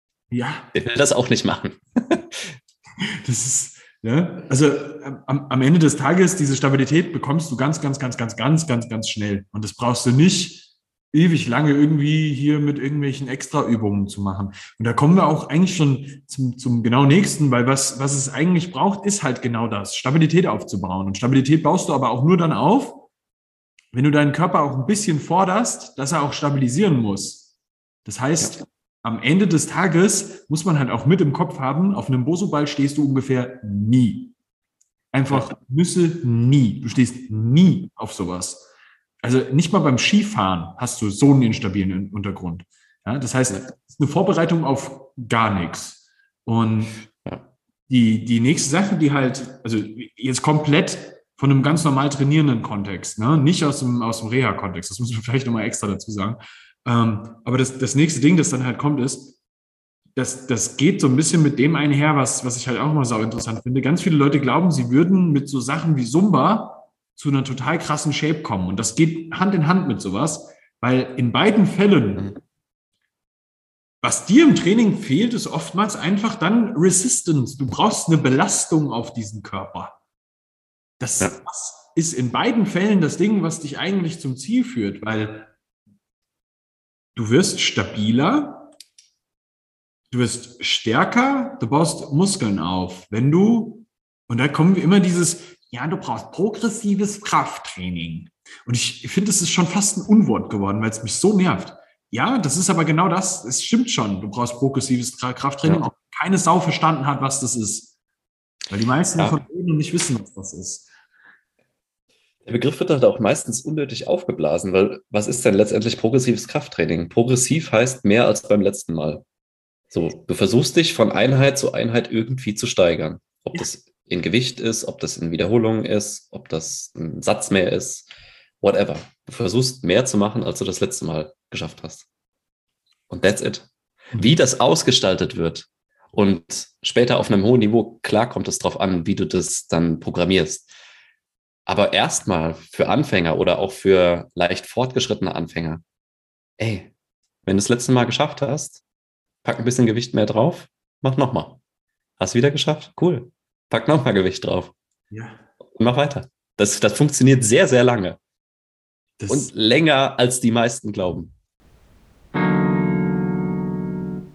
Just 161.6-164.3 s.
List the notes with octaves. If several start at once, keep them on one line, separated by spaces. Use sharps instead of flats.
E2 D3 F#3 A#3 D#4